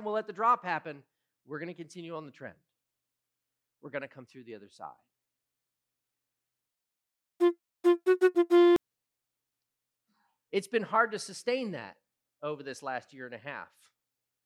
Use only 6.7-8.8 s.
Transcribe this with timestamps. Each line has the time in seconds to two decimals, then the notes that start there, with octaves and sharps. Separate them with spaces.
7.41 F4
7.84 F4
8.07 F#4
8.21 F#4
8.36 F4
8.50 F4